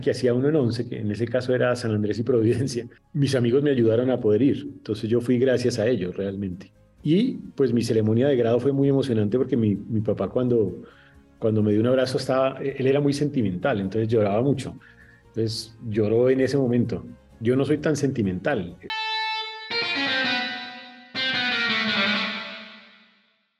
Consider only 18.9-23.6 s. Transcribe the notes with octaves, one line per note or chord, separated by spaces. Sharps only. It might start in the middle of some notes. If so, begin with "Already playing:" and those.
Already playing: A4
A#4
F4
C#4
C4
B3
C4
B3
A#3
A3
G#3
G3
G#3
A3